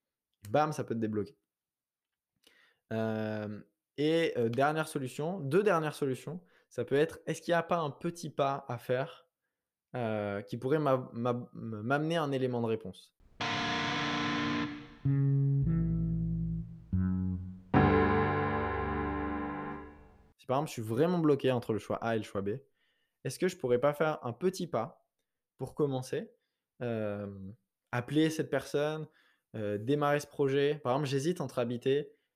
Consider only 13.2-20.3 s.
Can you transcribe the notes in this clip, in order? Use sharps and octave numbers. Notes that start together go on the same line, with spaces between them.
D3 A#3
C#3
A#1 E3
F#2
D2 G2